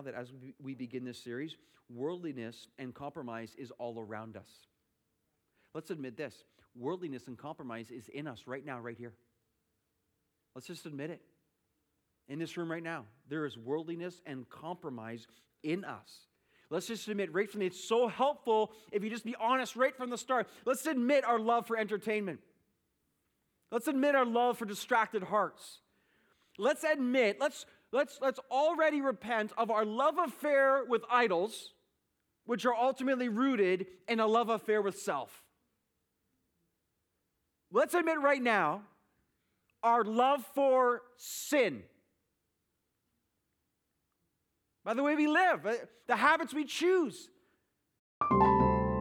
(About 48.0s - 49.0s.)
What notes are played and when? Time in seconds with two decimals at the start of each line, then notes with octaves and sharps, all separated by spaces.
48.21 D6
48.30 D2 C3 G3 C4 C6
48.41 A5
48.45 B5
48.59 D2 C3 G3 C4 B5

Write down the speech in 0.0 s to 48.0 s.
that as we begin this series, worldliness and compromise is all around us. Let's admit this worldliness and compromise is in us right now, right here. Let's just admit it in this room right now. There is worldliness and compromise in us. Let's just admit right from the, it's so helpful if you just be honest right from the start. Let's admit our love for entertainment. Let's admit our love for distracted hearts. Let's admit, let's, let's, let's already repent of our love affair with idols, which are ultimately rooted in a love affair with self. Let's admit right now our love for sin by the way we live, uh, the habits we choose.